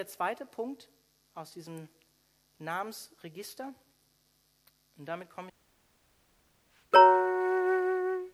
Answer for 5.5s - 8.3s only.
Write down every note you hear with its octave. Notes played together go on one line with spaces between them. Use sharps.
F#4 A#4 C#5 A#5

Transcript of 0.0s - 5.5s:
der zweite Punkt aus diesem Namensregister, und damit komme